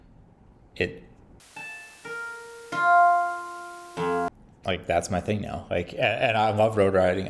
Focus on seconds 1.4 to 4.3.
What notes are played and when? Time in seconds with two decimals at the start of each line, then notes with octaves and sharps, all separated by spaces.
1.56 A5
2.05 A#4
2.72 F4
3.97 F2